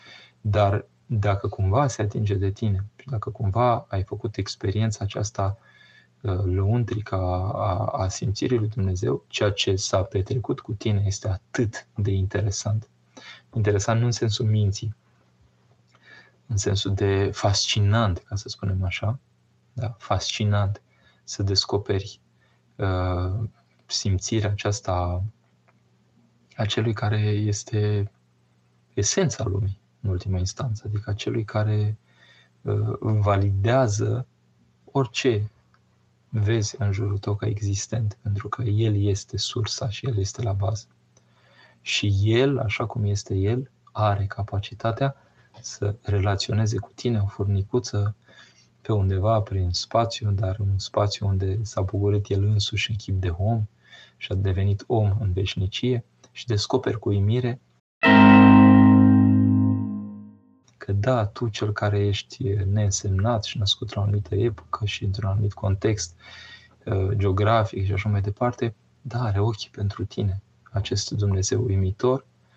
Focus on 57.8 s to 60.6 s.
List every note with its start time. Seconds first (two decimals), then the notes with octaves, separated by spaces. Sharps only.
58.03 G#2 C4 A#4 E5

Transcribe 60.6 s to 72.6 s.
că da, tu cel care ești neînsemnat și născut la o anumită epocă și într-un anumit context uh, geografic și așa mai departe, da, are ochii pentru tine. Acest Dumnezeu uimitor